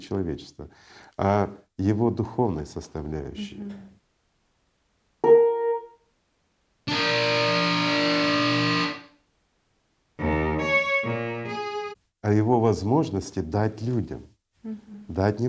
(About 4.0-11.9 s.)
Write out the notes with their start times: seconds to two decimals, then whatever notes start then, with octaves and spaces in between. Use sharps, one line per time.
5.24 A#4
6.89 D4 A#4
10.19 D#2
10.61 C#5
11.03 A#2
11.47 G#4